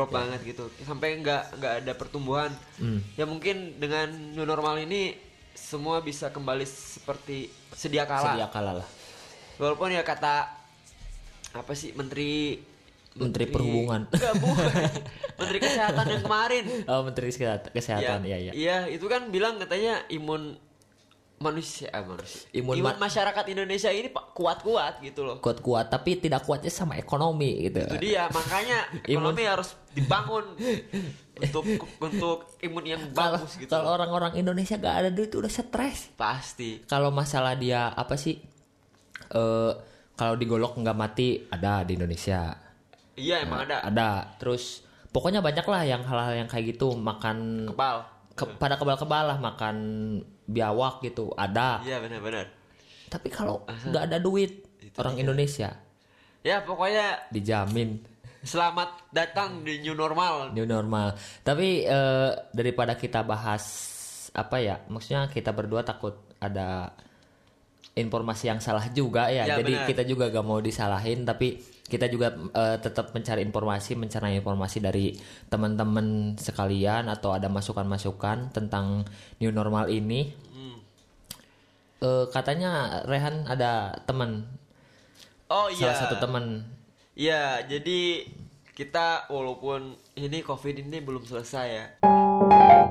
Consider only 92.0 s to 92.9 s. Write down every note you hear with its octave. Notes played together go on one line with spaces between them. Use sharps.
G3 G#5
G3
G#5
G5
F5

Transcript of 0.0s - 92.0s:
drop ya. banget gitu, sampai nggak nggak ada pertumbuhan. Hmm. Ya mungkin dengan new normal ini semua bisa kembali seperti sedia kala. Sedia kala lah. Walaupun ya kata apa sih menteri Menteri Perhubungan. Enggak, bukan. menteri kesehatan yang kemarin. Oh Menteri Kesehatan, kesehatan ya ya. Iya, itu kan bilang katanya imun manusia, ah, manusia. Imun Imun, ma- masyarakat Indonesia ini kuat-kuat gitu loh. Kuat-kuat tapi tidak kuatnya sama ekonomi gitu. Itu dia, makanya Imun. ekonomi harus dibangun untuk untuk imun yang Kalau bagus gitu. kalau orang-orang Indonesia gak ada duit udah stres. Pasti. Kalau masalah dia apa sih? Eh kalau digolok nggak mati ada di Indonesia. Iya, emang ada. Ada. Terus pokoknya banyak lah yang hal-hal yang kayak gitu makan Kepal. ke- pada kebal-kebal lah makan biawak gitu ada. Iya, benar-benar. Tapi kalau nggak ada duit orang Indonesia Ya, pokoknya dijamin selamat datang di new normal. new normal. Tapi eh, daripada kita bahas apa ya? Maksudnya kita berdua takut ada informasi yang salah juga ya. Ya, Jadi benar. kita juga gak mau disalahin tapi kita juga eh, tetap mencari informasi, mencari informasi dari teman-teman sekalian atau ada masukan-masukan tentang new normal ini. Hmm. Eh, katanya Rehan ada teman, Oh iya. salah satu teman. Iya, jadi kita walaupun ini covid ini belum selesai ya